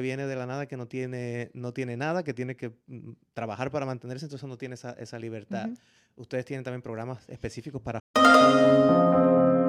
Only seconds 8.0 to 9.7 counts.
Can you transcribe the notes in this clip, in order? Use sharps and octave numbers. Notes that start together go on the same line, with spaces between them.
C4 D#5
F5
D#5
C#3
C#3
F3
C4
C#3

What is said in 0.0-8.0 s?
viene de la nada, que no tiene, no tiene nada, que tiene que mm, trabajar para mantenerse, entonces no tiene esa, esa libertad. ¿Ustedes tienen también programas específicos para